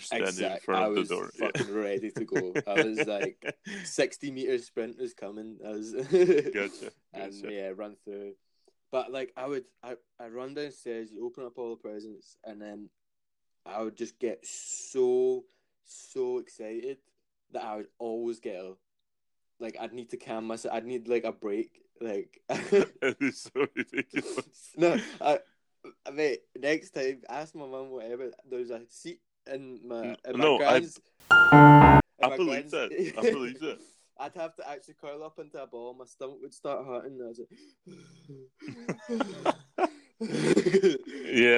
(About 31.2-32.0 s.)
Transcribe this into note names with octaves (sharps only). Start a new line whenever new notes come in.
F6
D3
C#2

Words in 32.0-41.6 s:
I my believe grand's- that. I believe that. I'd have to actually curl up into a ball. My stomach would start hurting. I was like, Yeah,